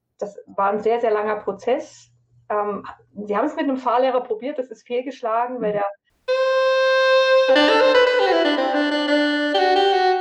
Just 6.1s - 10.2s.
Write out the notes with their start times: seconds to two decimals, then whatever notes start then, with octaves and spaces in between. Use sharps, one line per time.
6.29 C5
7.50 C4
7.55 D4
7.69 A4
7.81 C5
7.94 B4
8.07 B4
8.20 G4
8.27 F#4
8.32 E4
8.45 D4
8.57 C4
8.74 D4
8.91 D4
9.07 D4
9.54 G4
9.59 F#4
9.76 G4
9.93 F#4